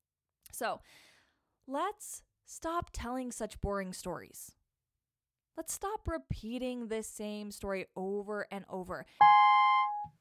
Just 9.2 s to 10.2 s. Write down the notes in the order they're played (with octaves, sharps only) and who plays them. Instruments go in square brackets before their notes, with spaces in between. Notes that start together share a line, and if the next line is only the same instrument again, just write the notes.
[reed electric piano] G#5 [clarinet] C6